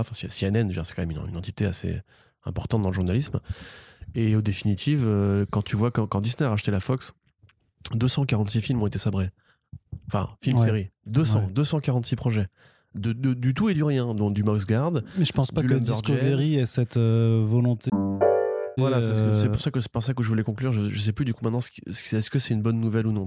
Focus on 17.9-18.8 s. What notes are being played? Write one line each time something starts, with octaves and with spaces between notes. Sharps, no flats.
G2
G4 A4 B4 C#5 D5 F5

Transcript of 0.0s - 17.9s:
Enfin, CNN, c'est quand même une, une entité assez importante dans le journalisme. Et au définitive, euh, quand tu vois quand, quand Disney a racheté la Fox, 246 films ont été sabrés. Enfin, film Ouais. série. 200, Ouais. 246 projets. De, de- du tout et du rien, donc du Mouse Guard. Mais je pense pas que. Discovery ait cette euh, volonté.